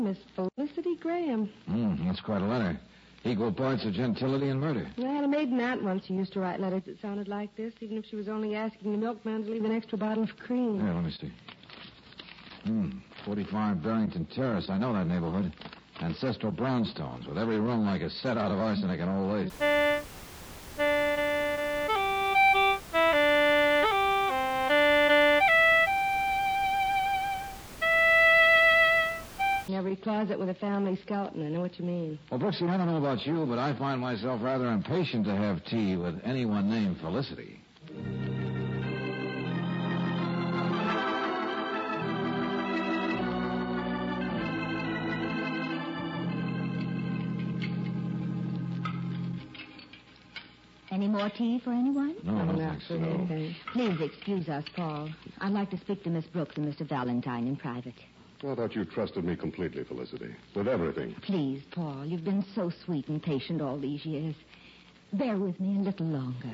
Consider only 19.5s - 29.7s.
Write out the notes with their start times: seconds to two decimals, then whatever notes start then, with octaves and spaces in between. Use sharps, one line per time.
19.61 D4
20.79 D4
21.17 D4
21.57 D4
21.89 A4
21.96 G4
22.35 G5
22.54 G4
22.94 E4
23.13 D4
23.84 A4
23.92 G4
24.30 C4
24.69 D4
25.09 D4
25.40 G5
25.48 E5
25.87 G5
27.82 E5
29.39 G5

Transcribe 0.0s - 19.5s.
Miss Felicity Graham. Hmm, that's quite a letter. Equal parts of gentility and murder. I had a maiden aunt once who used to write letters that sounded like this, even if she was only asking the milkman to leave an extra bottle of cream. Here, let me see. Hmm, 45 Barrington Terrace. I know that neighborhood. Ancestral brownstones with every room like a set out of arsenic and old lace.